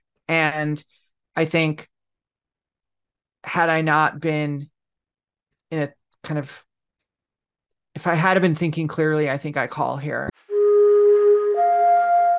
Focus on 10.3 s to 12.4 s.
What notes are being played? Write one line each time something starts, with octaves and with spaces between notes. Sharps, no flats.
G#4
F5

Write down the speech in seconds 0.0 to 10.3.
and I think had I not been in a kind of if I had been thinking clearly, I think I call here.